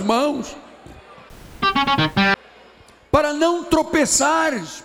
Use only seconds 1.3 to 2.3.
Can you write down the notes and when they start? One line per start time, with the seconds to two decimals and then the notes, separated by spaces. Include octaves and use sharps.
1.63 G4
1.76 C#4
1.87 C#4
1.98 D#3
2.17 G3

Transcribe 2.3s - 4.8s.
para não tropeçares,